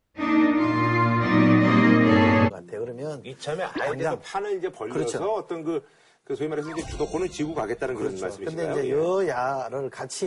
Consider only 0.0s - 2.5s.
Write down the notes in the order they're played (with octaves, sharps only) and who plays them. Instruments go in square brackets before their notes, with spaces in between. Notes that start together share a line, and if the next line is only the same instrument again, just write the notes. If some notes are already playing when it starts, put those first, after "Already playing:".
[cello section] A#3 D4 D#4
A#2 F4
A#2 F#3 B3 D#4 D5
A#2 G3 A#3 C4 D#4 D#5
G2 A#2 B3 G#4 A4 C#5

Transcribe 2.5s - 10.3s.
같아요. 그러면 이참에 아예 당장- 판을 이제 벌려서 그렇죠. 어떤 그, 그 소위 말해서 이제 주도권을 쥐고 가겠다는 그런 그렇죠. 말씀이신가요? 근데 이제 예. 여야를 같이